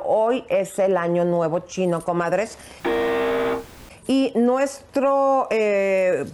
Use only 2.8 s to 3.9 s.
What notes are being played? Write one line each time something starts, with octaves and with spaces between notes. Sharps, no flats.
C3 A#4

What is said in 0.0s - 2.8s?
hoy es el año nuevo chino, comadres.